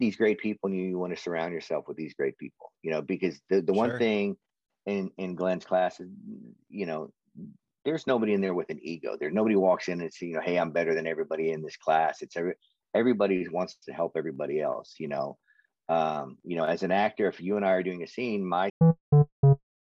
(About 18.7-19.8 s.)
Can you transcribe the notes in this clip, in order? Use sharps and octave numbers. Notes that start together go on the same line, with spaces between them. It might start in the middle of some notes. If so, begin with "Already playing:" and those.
E3
D3
C#3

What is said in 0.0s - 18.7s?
these great people, and you, you want to surround yourself with these great people, you know, because the the one thing in in Glenn's class is, you know, there's nobody in there with an ego. There nobody walks in and says, you know, hey, I'm better than everybody in this class. It's every everybody wants to help everybody else, you know. Um, you know, as an actor, if you and I are doing a scene, my